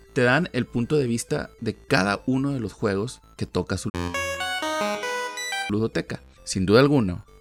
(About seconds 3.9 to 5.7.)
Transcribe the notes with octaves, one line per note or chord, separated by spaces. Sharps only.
F2
C#5
F#5
D#4
G#3
B4
B6
G5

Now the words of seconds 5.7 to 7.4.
ludoteca. Sin duda alguna,